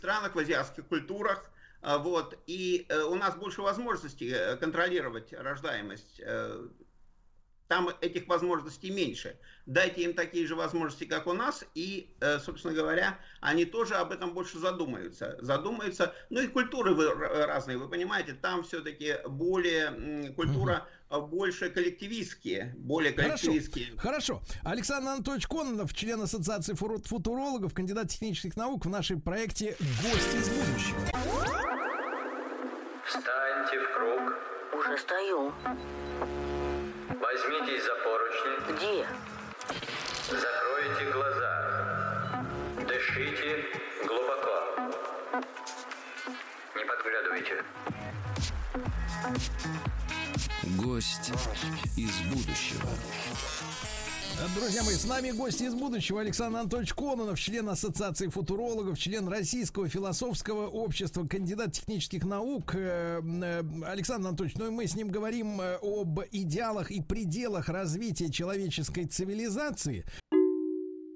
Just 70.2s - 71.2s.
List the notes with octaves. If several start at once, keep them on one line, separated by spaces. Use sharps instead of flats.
D#4 F#4